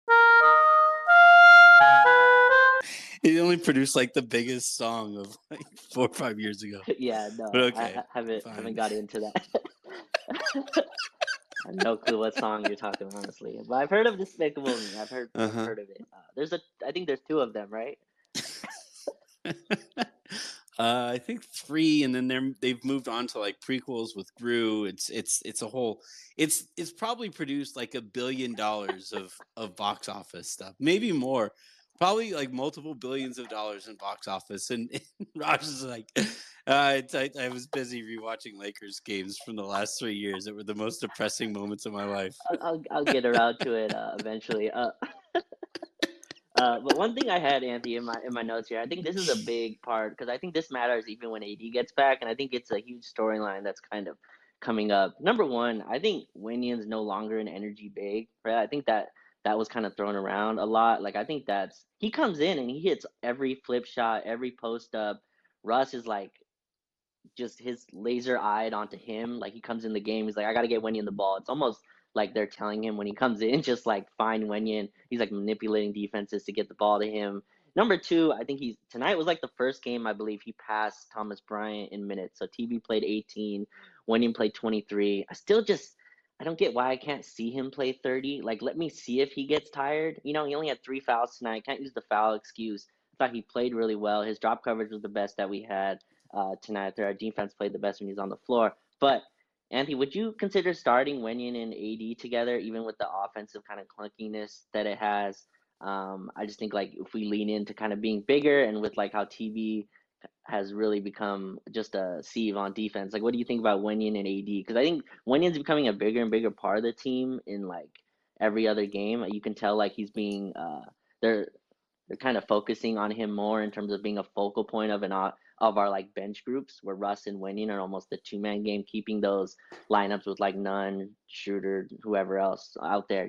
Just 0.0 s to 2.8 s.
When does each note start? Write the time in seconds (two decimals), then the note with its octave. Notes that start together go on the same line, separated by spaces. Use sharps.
0.10 A#4
0.42 D#5
1.09 F5
1.81 G#5
2.05 B4
2.50 C5